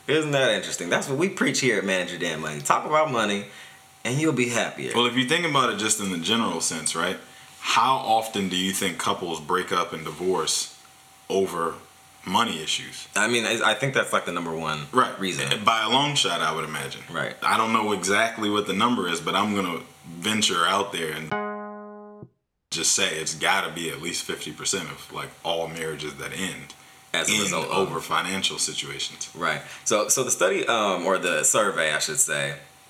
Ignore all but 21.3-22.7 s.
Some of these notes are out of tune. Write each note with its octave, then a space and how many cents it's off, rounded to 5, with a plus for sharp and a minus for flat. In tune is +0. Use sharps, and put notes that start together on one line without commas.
G#3 +0 G#4 +0 F#5 -15